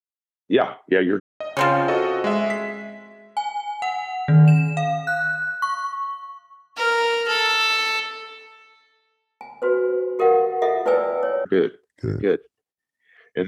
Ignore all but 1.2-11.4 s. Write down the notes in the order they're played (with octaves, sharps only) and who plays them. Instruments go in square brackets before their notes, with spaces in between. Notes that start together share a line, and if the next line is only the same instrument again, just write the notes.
[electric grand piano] D#5
[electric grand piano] C#3 [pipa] F3 C4 C#4
[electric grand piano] F#4 A4 D#5
G#3 E5
B6
[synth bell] G#5
F#5
D#3
E7
F5
F#6
C#6
[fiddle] A#4
A4
[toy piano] G#5
F#4 B4 C5
G4 A#4 D#5 F5 F#5
F4 A4 D#5 E5 F#5
E4 B4 D5 G5 G#5 E6
C#5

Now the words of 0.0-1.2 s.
Yeah, yeah, you're